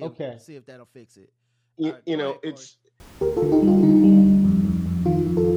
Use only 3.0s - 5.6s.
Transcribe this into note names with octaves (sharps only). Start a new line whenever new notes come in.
D2 G4 A#4
F4 A4
D3
D#4 G4
G3
F4
D3 D#4
G3
D2
F2
F2
F2
D#3 F4
F2
F4 A4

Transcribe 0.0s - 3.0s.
Okay. If, see if that'll fix it. you, All right, you know ahead, it's